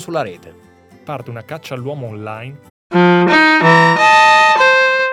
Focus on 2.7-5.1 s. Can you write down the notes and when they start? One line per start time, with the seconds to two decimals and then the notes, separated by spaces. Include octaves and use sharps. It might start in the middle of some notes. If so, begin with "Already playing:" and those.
2.93 F3
3.29 D#4
3.63 E3 A#5
3.98 D#5 A5
4.58 C5